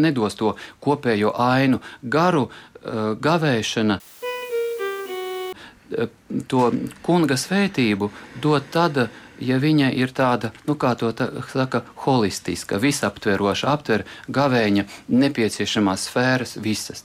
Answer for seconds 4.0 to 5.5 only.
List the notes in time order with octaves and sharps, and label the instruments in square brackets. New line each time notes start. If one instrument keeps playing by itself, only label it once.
[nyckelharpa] B4
A#4
G4
F#4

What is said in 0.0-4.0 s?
nedos to kopējo ainu. Garu uh, gavēšana